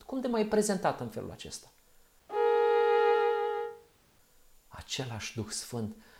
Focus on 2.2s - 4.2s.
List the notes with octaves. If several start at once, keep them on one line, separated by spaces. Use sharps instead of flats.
G#4 A#4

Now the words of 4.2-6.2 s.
Același Duh Sfânt